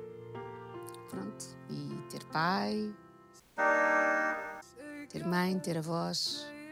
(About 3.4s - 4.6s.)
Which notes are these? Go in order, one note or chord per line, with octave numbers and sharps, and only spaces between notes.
G3 A#3 D4 D#4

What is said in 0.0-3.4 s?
Pronto. E ter pai,